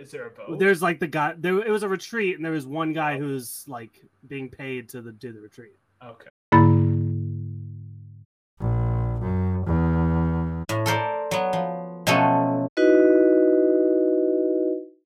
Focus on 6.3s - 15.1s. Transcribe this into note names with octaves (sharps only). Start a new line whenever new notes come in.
G#2 D3 A#3 E4 B5 A6
A#1
F#2
E2
A2
A4 A#4 C5 D5
F#3 B3
F3
B2 F3 F#3 A3 C#4 A4
D#4 E4 F#4 B4 D#5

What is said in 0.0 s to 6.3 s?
Is there a vote? there's like the guy there it was a retreat and there was one guy who's like being paid to the, do the retreat okay.